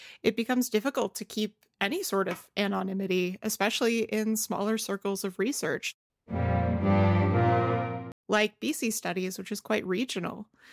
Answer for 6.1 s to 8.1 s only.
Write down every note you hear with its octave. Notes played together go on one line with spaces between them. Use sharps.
F2 A#2 G3 A#3
G2 F3 D4 G4
A#2 F3 C4 F4 A#4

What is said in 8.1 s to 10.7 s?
like BC Studies, which is quite regional.